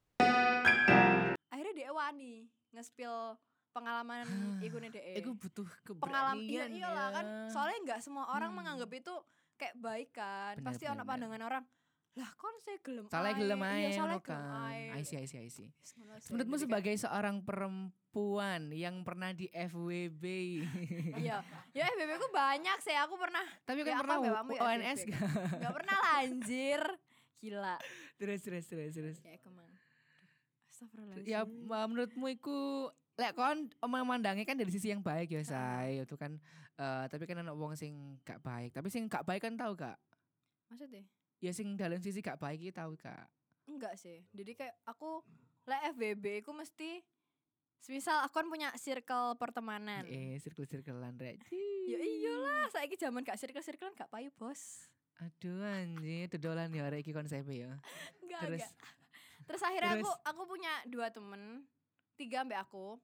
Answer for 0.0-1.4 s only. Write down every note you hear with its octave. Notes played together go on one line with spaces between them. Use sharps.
B3
G6 G#6 D7
C2 F3 G3 E7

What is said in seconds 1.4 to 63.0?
akhirnya dia wani nge-spill pengalaman Ah, iku nih DE Iku butuh pengalaman iya keberanian iyalah kan ya. soalnya nggak semua orang Hmm. menganggap itu kayak baik kan Bener, pasti bener. pandangan orang lah kon saya gelem ae." gelem iya, ae salah ngono gelem kan. ae. I see, I see, I see. Wis ngono sih. Menurutmu kayak- sebagai seorang perempuan yang pernah di FWB, iya ya FBB ku banyak sih aku pernah tapi kan pernah kamu ya ONS FWB. gak? nggak pernah lah anjir gila terus, terus, terus, terus. ya ke mana Astagfirullahaladzim. Ya menurutmu iku lek kon memandangi kan dari sisi yang baik ya say itu kan eh, tapi kan anak wong sing gak baik. Tapi sing gak baik kan tahu gak? Maksudnya? Ya sing dalam sisi gak baik iki tahu gak? Enggak sih. Jadi kayak aku lah FBB aku mesti Semisal aku kan punya circle pertemanan. Eh circle circlean rek. Ya iyalah, saiki zaman gak circle-circlean gak payu, Bos. aduh anjir dodolan ya rek iki konsepnya ya. Enggak, terus enggak. Terus akhirnya aku Terus? aku punya dua temen, tiga ambek aku.